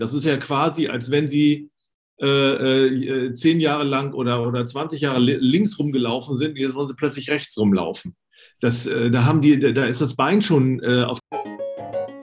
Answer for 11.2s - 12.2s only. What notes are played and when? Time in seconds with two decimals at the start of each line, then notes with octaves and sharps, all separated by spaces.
11.32 G#4 A4 B4 E5 G5 G#5
11.45 G#3 D#4
11.59 C#5
11.77 E2 G#2 C#3 D4
11.93 D#2 G#2 D#3 C#5 F#5
12.08 C#4